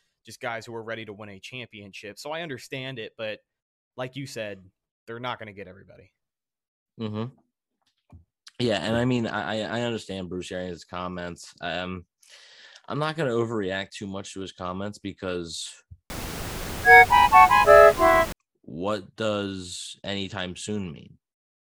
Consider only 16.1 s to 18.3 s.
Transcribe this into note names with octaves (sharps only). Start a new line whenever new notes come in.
A#4 F#5 G#6
G5 G#5 A#5 B5
F#5 G5 A5 C#6
G#5 B5 C6
G#4 D5 E5 E6
E4 F#4 C6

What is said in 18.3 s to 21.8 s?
what does anytime soon mean?